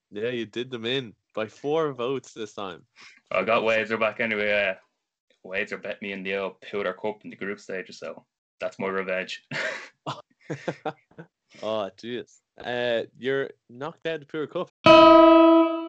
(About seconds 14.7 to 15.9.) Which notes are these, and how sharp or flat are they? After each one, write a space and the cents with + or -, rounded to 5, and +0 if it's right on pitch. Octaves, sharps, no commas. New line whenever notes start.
E4 +0 D#5 +35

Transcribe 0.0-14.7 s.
Yeah, you did them in by four votes this time. I got Wazer back anyway. Uh, Wazer bet me in the old Powder Cup in the group stage, so that's my revenge. oh, jeez. Uh, you're knocked out of the Pure Cup.